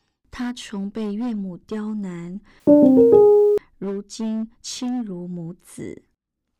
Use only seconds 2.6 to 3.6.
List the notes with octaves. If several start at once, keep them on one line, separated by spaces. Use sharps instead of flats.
D4
C4
A#4
G#4